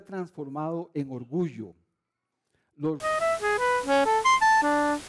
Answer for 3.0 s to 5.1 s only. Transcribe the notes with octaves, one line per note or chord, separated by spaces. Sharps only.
D#5
E5
G#4
B4
C#4
A4
C6
A5
D4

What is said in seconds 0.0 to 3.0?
transformado en orgullo los